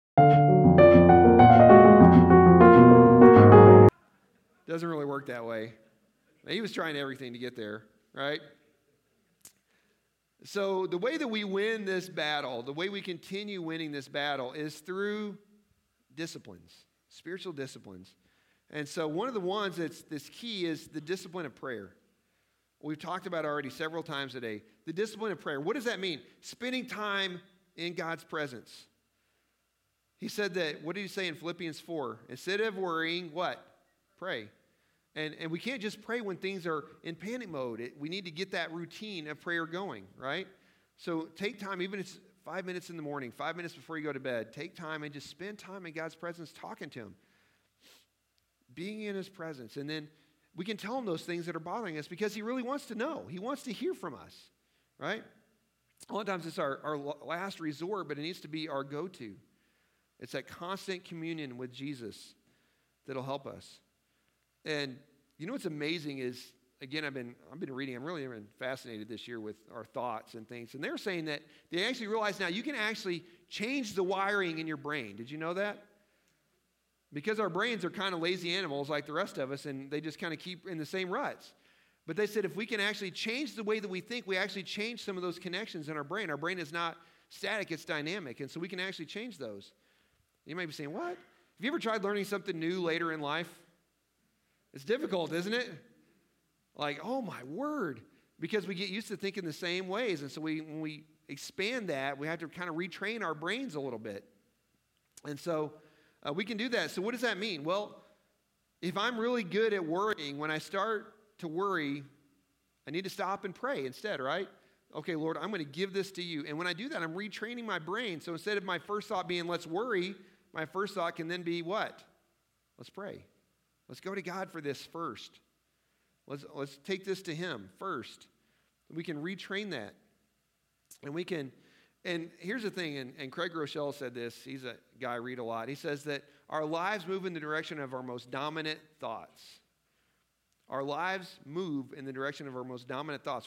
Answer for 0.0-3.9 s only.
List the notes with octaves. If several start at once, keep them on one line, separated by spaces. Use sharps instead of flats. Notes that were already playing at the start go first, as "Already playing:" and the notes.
D3 F5
D3
F#3
F2
F3 D5
F2
F3 F#5
A#3
A#2 F#5
F5
A#2
D#5
G#3 F#4
G#3
F2
F2
F2 F#4
F3
A#3 F4
B2
A#3
B2
A#3 F#4
G#2
F#3 G#4
F#3